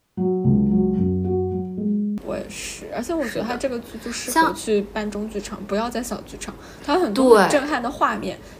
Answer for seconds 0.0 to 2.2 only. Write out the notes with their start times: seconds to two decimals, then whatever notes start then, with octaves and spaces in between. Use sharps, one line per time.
0.17 F#3
0.44 C#2
0.71 F#3
0.97 F#2
1.24 F#4
1.51 F#3
1.77 G#3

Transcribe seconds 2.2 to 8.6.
我也是，而且我觉得他这个剧就适合去办中剧场，不要在小剧场。他很多震撼的画面，